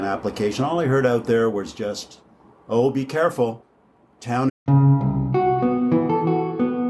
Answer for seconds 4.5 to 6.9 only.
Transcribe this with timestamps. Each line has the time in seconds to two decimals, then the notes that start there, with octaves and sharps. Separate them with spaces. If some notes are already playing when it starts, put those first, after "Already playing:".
4.68 C#3
5.01 C2
5.34 F#4
5.62 B3
5.92 E3
6.10 A4
6.27 F#4
6.59 B3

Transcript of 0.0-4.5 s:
application, all I heard out there was just, oh, be careful. Town